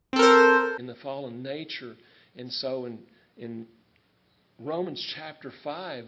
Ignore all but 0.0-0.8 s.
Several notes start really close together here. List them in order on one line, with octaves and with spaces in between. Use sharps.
C4 A4 A#4 C5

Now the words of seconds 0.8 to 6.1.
in the fallen nature. And so in, in Romans chapter 5,